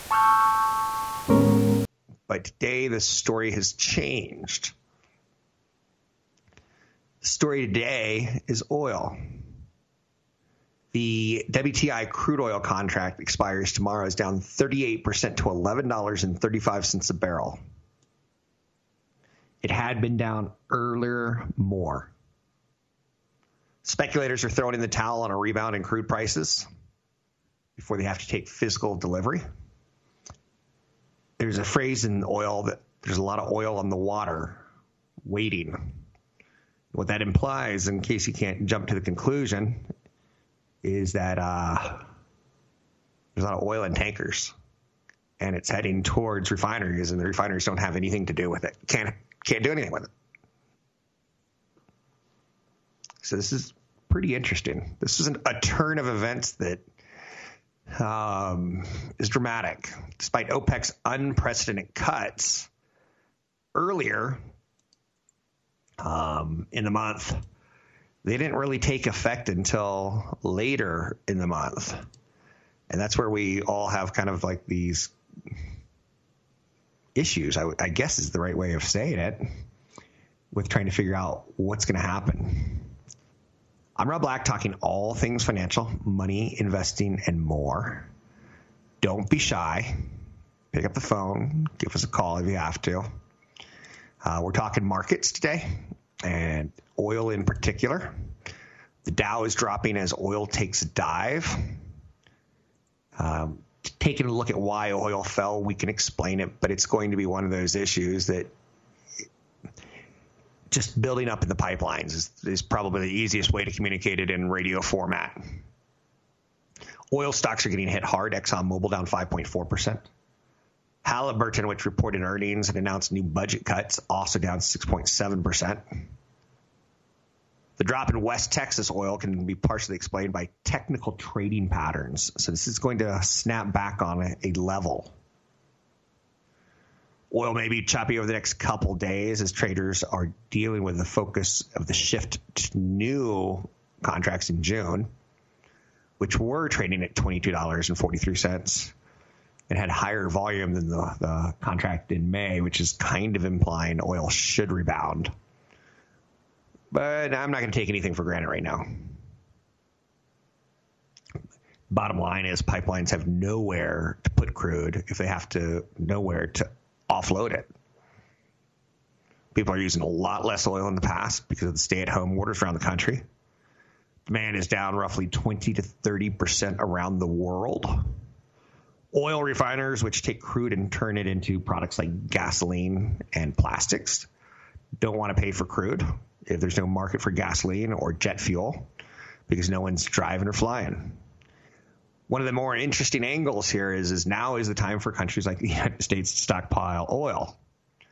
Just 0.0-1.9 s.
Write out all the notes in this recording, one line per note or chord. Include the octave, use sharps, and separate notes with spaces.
A5 C#6 E6 F6 G6
D#2 A2 G#3 B3 C#4 A#4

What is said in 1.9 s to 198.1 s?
But today, the story has changed. The story today is oil. The WTI crude oil contract expires tomorrow, is down 38% to $11.35 a barrel. It had been down earlier more. Speculators are throwing in the towel on a rebound in crude prices before they have to take physical delivery there's a phrase in oil that there's a lot of oil on the water waiting. What that implies, in case you can't jump to the conclusion, is that uh, there's a lot of oil in tankers, and it's heading towards refineries, and the refineries don't have anything to do with it. Can't can't do anything with it. So this is pretty interesting. This is a turn of events that um, is dramatic. Despite OPEC's unprecedented cuts earlier, um, in the month. They didn't really take effect until later in the month. And that's where we all have kind of like these issues, I, I guess is the right way of saying it, with trying to figure out what's going to happen. I'm Rob Black, talking all things financial, money, investing, and more. Don't be shy. Pick up the phone, give us a call if you have to. Uh, we're talking markets today, and oil in particular. The Dow is dropping as oil takes a dive. Um, taking a look at why oil fell, we can explain it, but it's going to be one of those issues that just building up in the pipelines is, is probably the easiest way to communicate it in radio format. Oil stocks are getting hit hard. ExxonMobil down 5.4%. Halliburton, which reported earnings and announced new budget cuts, also down 6.7%. The drop in West Texas oil can be partially explained by technical trading patterns. So this is going to snap back on a, a level. Oil may be choppy over the next couple days as traders are dealing with the focus of the shift to new contracts in June, which were trading at $22.43 and had higher volume than the, the contract in May, which is kind of implying oil should rebound. But I'm not going to take anything for granted right now. Bottom line is pipelines have nowhere to put crude if they have to nowhere to offload it. People are using a lot less oil in the past because of the stay-at-home orders around the country. Demand is down roughly 20 to 30 percent around the world. Oil refiners, which take crude and turn it into products like gasoline and plastics, don't want to pay for crude if there's no market for gasoline or jet fuel because no one's driving or flying. One of the more interesting angles here is, is now is the time for countries like the United States to stockpile oil